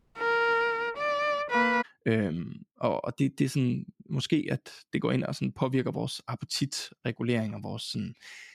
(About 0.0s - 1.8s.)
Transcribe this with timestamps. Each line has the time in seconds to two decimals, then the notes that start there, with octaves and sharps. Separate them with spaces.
0.18 A#4
0.97 D5
1.51 A#3 B4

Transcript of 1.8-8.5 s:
Øhm, og og det, det er sådan, måske at det går ind og sådan påvirker vores appetitregulering og vores sådan,